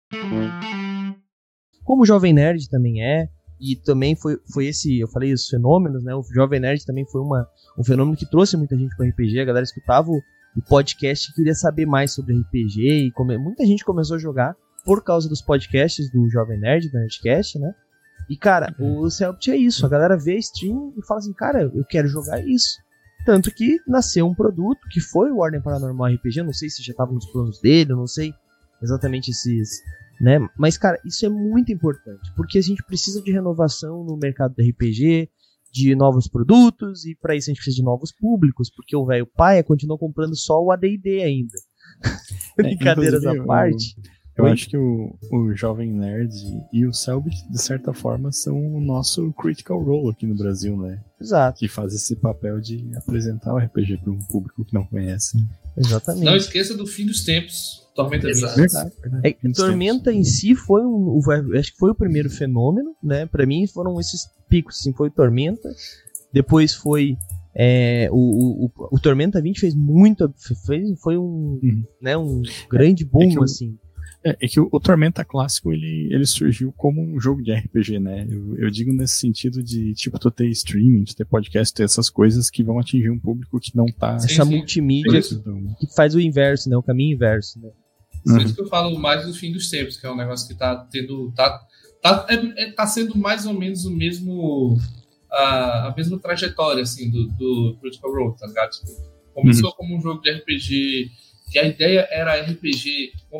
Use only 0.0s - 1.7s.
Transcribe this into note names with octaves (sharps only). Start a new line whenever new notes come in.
A3
G3
A2 F3
A3
G3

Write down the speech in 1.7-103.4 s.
Como o Jovem Nerd também é, e também foi, foi esse, eu falei os fenômenos, né? O Jovem Nerd também foi uma, um fenômeno que trouxe muita gente para RPG, a galera escutava o, o podcast e queria saber mais sobre RPG, e come, muita gente começou a jogar por causa dos podcasts do Jovem Nerd, da Nerdcast, né? E, cara, uhum. o Celpt é isso. A galera vê a stream e fala assim, cara, eu quero jogar isso. Tanto que nasceu um produto que foi o Ordem Paranormal RPG. Eu não sei se já estava nos planos dele, eu não sei exatamente esses. Né? Mas, cara, isso é muito importante. Porque a gente precisa de renovação no mercado do RPG, de novos produtos, e para isso a gente precisa de novos públicos. Porque o velho pai continua comprando só o ADD ainda. É, Brincadeiras à parte. Eu Oi? acho que o, o Jovem Nerd e o Selbit, de certa forma, são o nosso Critical Role aqui no Brasil, né? Exato. Que faz esse papel de apresentar o RPG para um público que não conhece. Exatamente. Não esqueça do fim dos tempos. Tormenta Exato. É, Tormenta em si foi um. Acho que foi o primeiro fenômeno, né? Para mim foram esses picos, assim, foi Tormenta. Depois foi é, o, o, o, Tormenta 20 fez muito. Fez, foi um, uhum. né, um grande boom, é assim. É, é que o, o, Tormenta clássico ele, ele surgiu como um jogo de RPG, né? Eu, eu, digo nesse sentido de, tipo, tu ter streaming, tu ter podcast, ter essas coisas que vão atingir um público que não tá. Sim, Essa sim. multimídia que faz o inverso, né? O caminho inverso, né? Por uhum. isso que eu falo mais do fim dos tempos, que é um negócio que tá tendo. tá, tá, é, é, tá sendo mais ou menos o mesmo. A, a mesma trajetória, assim, do, do Critical Role, tá ligado? Tipo, começou uhum. como um jogo de RPG, que a ideia era RPG